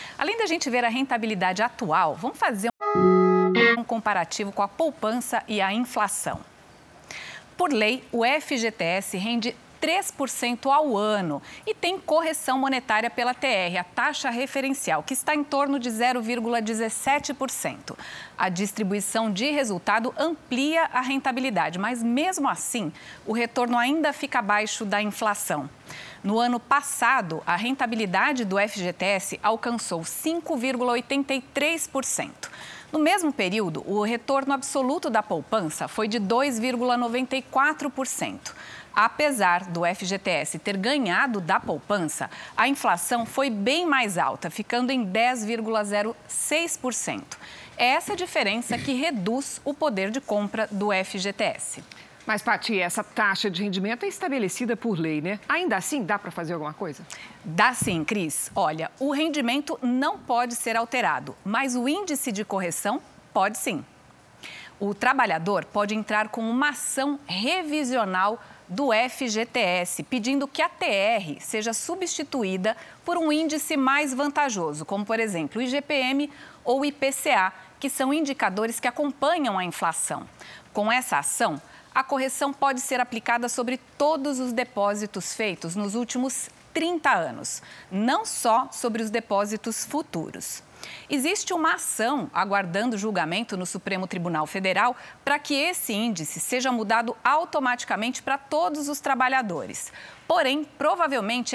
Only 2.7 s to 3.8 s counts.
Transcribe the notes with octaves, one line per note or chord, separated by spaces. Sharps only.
G#4 E5
F#3
A#3 C#6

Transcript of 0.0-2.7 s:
Além da gente ver a rentabilidade atual, vamos fazer